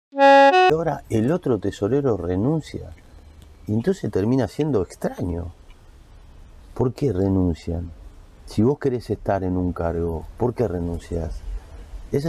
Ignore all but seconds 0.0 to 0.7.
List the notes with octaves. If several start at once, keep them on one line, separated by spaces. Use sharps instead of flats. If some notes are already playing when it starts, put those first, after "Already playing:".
C#4
F#4